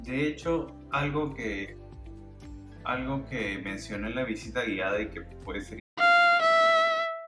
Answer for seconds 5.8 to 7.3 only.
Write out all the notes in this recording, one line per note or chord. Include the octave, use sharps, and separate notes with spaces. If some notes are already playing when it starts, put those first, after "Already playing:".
F5
E5